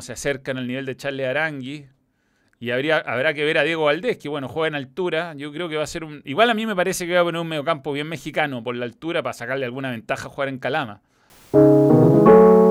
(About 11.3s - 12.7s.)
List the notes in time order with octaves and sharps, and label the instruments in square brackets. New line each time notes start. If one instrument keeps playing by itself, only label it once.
[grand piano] C#3 [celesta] D#4 G#4 D#5
[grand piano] B2 D#3
C#3 E3
E3 G#3
[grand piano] F#3 A3 [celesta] F#4 A4 C#5 G#5 C#6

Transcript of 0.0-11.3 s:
se acercan al nivel de Charlie Arangui. Y habría, habrá que ver a Diego Valdés, que bueno, juega en altura. Yo creo que va a ser un. Igual a mí me parece que va a poner un mediocampo bien mexicano por la altura para sacarle alguna ventaja a jugar en Calama.